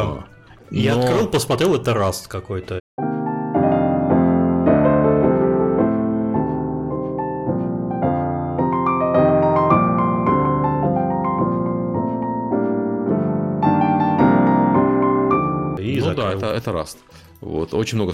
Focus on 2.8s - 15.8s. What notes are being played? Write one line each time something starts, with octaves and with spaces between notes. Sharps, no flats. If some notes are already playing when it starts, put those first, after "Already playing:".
C3 D#3 A#3 G5
A5
F2 C3 D#3 G3 D4 F5
D#5
F5
F2 C3 F3 A3 C4
D2 D3 A3 D4 D#5
C5
A4
C2 C3 F3 C4 A4
G4
A4
A2 A3 C4 C5
D2 C3 D#3 A5
C3 D#3 G3 C4 C6
A5
C2 A#2 F3 C4
G5
F2 D3 F3 C4 F5
C3 F3 C4 A#5
C6
D6
D#5
F2 C3 D#3 D#5
D#5
A#5
C6
C2 A#2 F3 D6
C6
D2 D3 G3 C4 C6
C6
A5
G2 F3 C4 F5
G5
A#5
C6
C2 A#2 F3 C4 C6
C6
A#2 A3 C4 A#5
A#5
A2 G3 A#3 D4
G2 D3 F3 A3
G2 D#3 A#3 D4 A5
G5
A5
C2 C3 F3 A#3 D4 A#5
A#5
C2 C3 G3 D4 C6
C6
D#2 D3 F3 D6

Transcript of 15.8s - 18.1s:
и Ну закрыл. да, это, это Rust. Вот, очень много